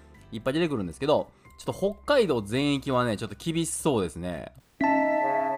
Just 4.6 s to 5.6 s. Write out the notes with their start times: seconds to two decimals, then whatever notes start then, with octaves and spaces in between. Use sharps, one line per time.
4.81 C#4 D#4 E5 A5 B6
5.21 C#3